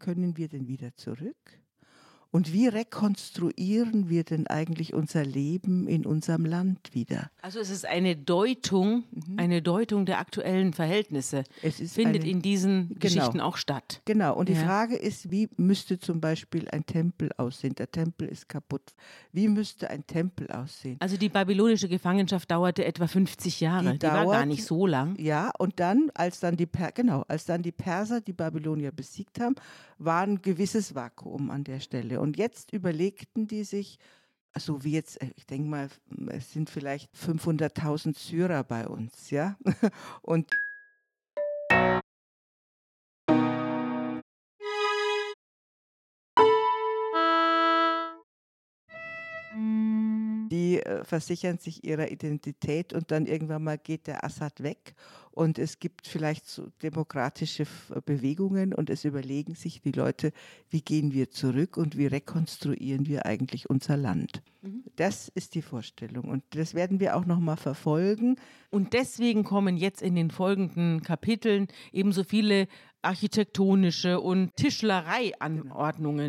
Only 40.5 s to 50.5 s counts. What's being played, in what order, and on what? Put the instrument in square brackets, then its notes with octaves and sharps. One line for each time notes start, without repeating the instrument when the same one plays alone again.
[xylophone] G#6
D5
[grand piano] B1 F#3 [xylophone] A#6 C#7 E7
[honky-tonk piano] B2 D#3 D#4
[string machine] G#4 B5 D#6 G#6
[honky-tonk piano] A4 B5
[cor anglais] E4
[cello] E5
A3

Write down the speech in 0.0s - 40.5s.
können wir denn wieder zurück? Und wie rekonstruieren wir denn eigentlich unser Leben in unserem Land wieder? Also es ist eine Deutung, mhm. eine Deutung der aktuellen Verhältnisse. Es findet eine, in diesen genau, Geschichten auch statt. Genau. Und ja. die Frage ist, wie müsste zum Beispiel ein Tempel aussehen? Der Tempel ist kaputt. Wie müsste ein Tempel aussehen? Also die babylonische Gefangenschaft dauerte etwa 50 Jahre. Die, die dauert, war gar nicht so lang. Ja. Und dann, als dann die per genau, als dann die Perser die Babylonier besiegt haben, war ein gewisses Vakuum an der Stelle. Und jetzt überlegten die sich, also wie jetzt, äh, ich denke mal, es sind vielleicht 500.000 Syrer bei uns, ja, und